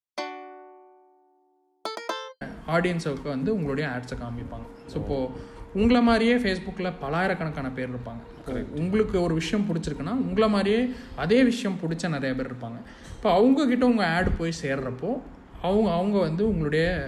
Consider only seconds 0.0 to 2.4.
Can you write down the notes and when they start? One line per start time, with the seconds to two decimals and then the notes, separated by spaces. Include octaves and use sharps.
0.18 D4 F#4
1.85 A4
1.97 A#4
2.09 A4 C5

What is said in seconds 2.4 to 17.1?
ஆடியன்ஸுக்கு வந்து உங்களுடைய ஆட்ஸை காமிப்பாங்க. ஸோ இப்போது உங்களை மாதிரியே ஃபேஸ்புக்கில் பலாயிரக்கணக்கான பேர் இருப்பாங்க. உங்களுக்கு ஒரு விஷயம் பிடிச்சிருக்குன்னா உங்களை மாதிரியே அதே விஷயம் பிடிச்ச நிறைய பேர் இருப்பாங்க. இப்போ அவங்கக்கிட்ட உங்கள் ஆட் போய் சேர்றப்போ அவங்க அவங்க வந்து உங்களுடைய